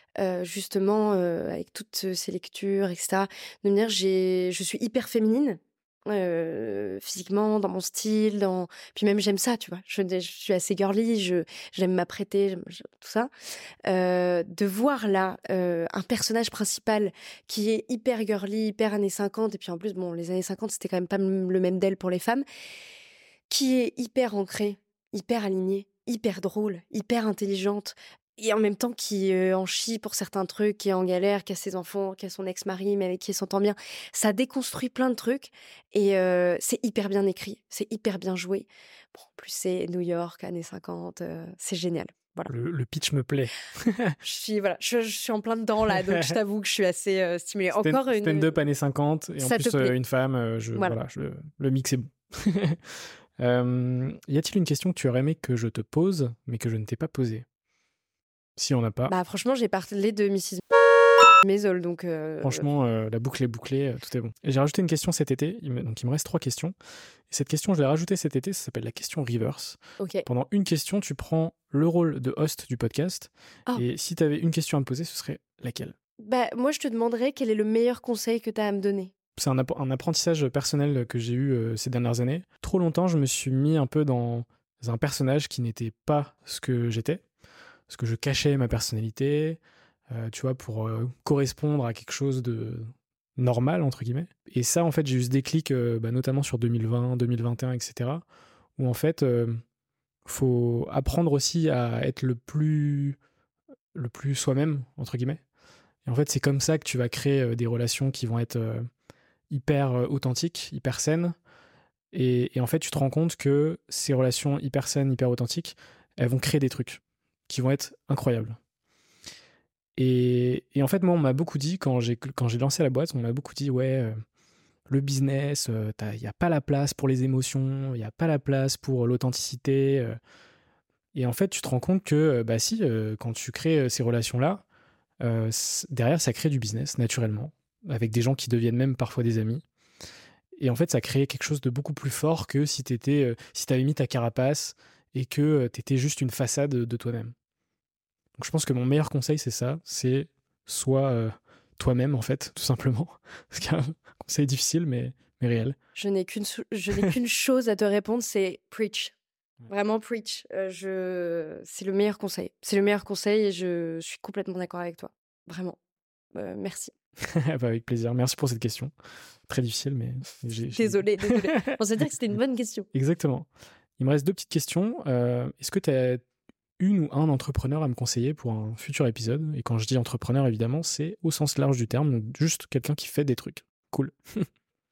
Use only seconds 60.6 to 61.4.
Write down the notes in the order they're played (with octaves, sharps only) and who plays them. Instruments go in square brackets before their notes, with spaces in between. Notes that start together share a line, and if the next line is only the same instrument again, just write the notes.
[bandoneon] A#4 C#5
[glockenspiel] B5 E6 E7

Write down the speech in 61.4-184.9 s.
Maisel, donc. Euh, franchement, euh, la boucle est bouclée, euh, tout est bon. j'ai rajouté une question cet été, donc il me reste trois questions. Et cette question, je l'ai rajoutée cet été, ça s'appelle la question reverse. Ok. Pendant une question, tu prends le rôle de host du podcast. Ah. Et si tu avais une question à me poser, ce serait laquelle? Bah moi, je te demanderais quel est le meilleur conseil que tu as à me donner. C'est un, un, apprentissage personnel que j'ai eu ces dernières années. Trop longtemps, je me suis mis un peu dans un personnage qui n'était pas ce que j'étais parce que je cachais ma personnalité, euh, tu vois, pour euh, correspondre à quelque chose de normal, entre guillemets. Et ça, en fait, j'ai eu ce déclic, euh, bah, notamment sur 2020, 2021, etc., où en fait, faut apprendre aussi à être le plus, le plus soi-même, entre guillemets. Et en fait, c'est comme ça que tu vas créer des relations qui vont être hyper authentiques, hyper saines, Et, et, en fait, tu te rends compte que ces relations hyper saines, hyper authentiques, elles vont créer des trucs qui vont être incroyables. Et, en fait, moi, on m'a beaucoup dit, quand j'ai, quand j'ai lancé la boîte, on m'a beaucoup dit, ouais, euh, le business, il euh, n'y a pas la place pour les émotions, il n'y a pas la place pour l'authenticité. Euh. et en fait, tu te rends compte que, bah si, quand tu crées ces relations-là, derrière, ça crée du business, naturellement, avec des gens qui deviennent même parfois des amis. Et en fait, ça crée quelque chose de beaucoup plus fort que si tu si avais mis ta carapace et que tu étais juste une façade de toi-même. Donc je pense que mon meilleur conseil, c'est ça, c'est soit euh, toi-même, en fait, tout simplement. C'est un conseil difficile, mais, mais réel. Je n'ai qu'une, chose à te répondre, c'est preach. Vraiment preach. Euh, je, c'est le meilleur conseil. C'est le meilleur conseil et je suis complètement d'accord avec toi. Vraiment. Euh, merci. bah avec plaisir. Merci pour cette question. Très difficile, mais. Désolé, désolé. On s'est dit que c'était une bonne question. Exactement. Il me reste deux petites questions. Est-ce que tu as une ou un entrepreneur à me conseiller pour un futur épisode. Et quand je dis entrepreneur, évidemment, c'est au sens large du terme, donc juste quelqu'un qui fait des trucs. Cool.